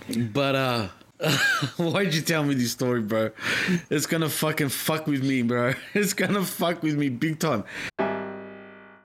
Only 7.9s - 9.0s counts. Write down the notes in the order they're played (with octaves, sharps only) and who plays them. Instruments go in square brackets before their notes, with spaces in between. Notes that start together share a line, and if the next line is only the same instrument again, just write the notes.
[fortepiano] G#1 G3 E5 G#5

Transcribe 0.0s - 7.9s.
but uh, why'd you tell me this story, bro? It's gonna fucking fuck with me, bro. It's gonna fuck with me big time.